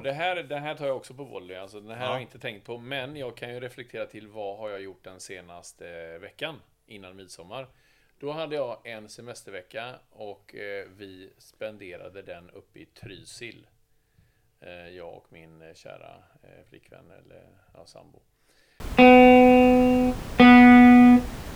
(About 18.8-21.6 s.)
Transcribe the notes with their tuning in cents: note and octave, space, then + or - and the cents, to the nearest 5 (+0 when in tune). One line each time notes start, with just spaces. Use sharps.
B3 +30
B3 -10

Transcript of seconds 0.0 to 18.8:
Och det, här, det här tar jag också på volley. Alltså, den här Ja. har jag inte tänkt på. Men jag kan ju reflektera till vad har jag gjort den senaste veckan innan midsommar. Då hade jag en semestervecka och eh, vi spenderade den uppe i Trysil. Eh, jag och min eh, kära flickvän, eller ja, sambo.